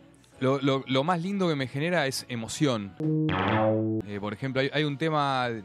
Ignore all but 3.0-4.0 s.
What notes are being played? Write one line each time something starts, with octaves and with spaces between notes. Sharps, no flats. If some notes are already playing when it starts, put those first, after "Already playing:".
Already playing: D#3
F#2
G2
A2